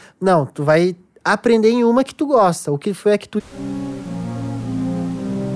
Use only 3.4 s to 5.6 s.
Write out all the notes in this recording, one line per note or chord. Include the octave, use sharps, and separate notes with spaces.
C3 G3 C#4
A#2 F3 A#3 C#4
F3 G#3 C4
C3 D#3 G3